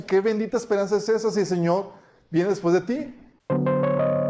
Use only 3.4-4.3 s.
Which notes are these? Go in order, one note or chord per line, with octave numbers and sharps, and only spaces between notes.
D3 F#3 B3 C5
C5
C#5
D#5